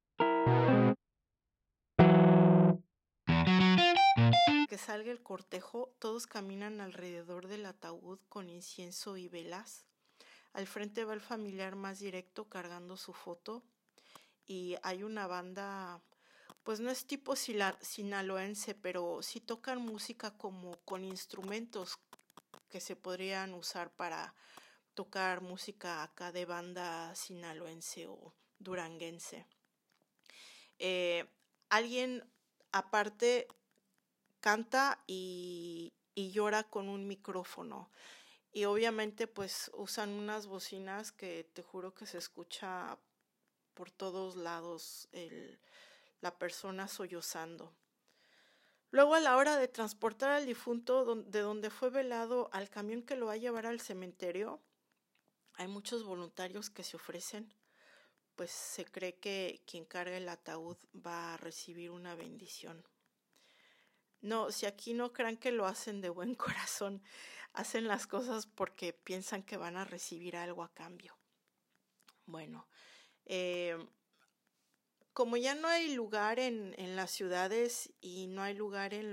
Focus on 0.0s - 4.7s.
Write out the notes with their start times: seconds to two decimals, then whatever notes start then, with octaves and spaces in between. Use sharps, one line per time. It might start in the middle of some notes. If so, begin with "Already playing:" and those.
0.20 E4 A#4
0.47 B2
0.68 G#3 C4
1.99 E3 F#3
3.29 E2
3.47 F#3
3.60 F#3
3.78 F4
3.97 G5
4.17 A#2
4.33 F5
4.47 D4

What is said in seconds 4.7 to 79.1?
que salga el cortejo, todos caminan alrededor del ataúd con incienso y velas. Al frente va el familiar más directo cargando su foto y hay una banda pues no es tipo sinaloense, pero sí tocan música como con instrumentos que se podrían usar para tocar música acá de banda sinaloense o duranguense. Eh, alguien aparte canta y, y llora con un micrófono. Y obviamente pues usan unas bocinas que te juro que se escucha por todos lados el, la persona sollozando. Luego a la hora de transportar al difunto de donde fue velado al camión que lo va a llevar al cementerio, hay muchos voluntarios que se ofrecen, pues se cree que quien carga el ataúd va a recibir una bendición. No, si aquí no crean que lo hacen de buen corazón, hacen las cosas porque piensan que van a recibir algo a cambio. Bueno, eh, como ya no hay lugar en las ciudades y no hay lugar en